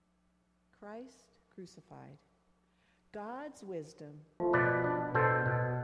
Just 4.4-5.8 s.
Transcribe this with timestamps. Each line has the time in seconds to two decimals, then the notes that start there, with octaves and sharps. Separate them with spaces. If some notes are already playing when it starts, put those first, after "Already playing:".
Already playing: F3 A3
4.53 B2 B4 D5
4.84 D4
5.15 B2 A4 C5
5.46 B2